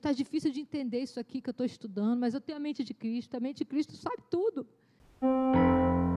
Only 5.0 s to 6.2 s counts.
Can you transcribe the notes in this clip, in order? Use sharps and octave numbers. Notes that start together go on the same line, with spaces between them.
C4
F1 B5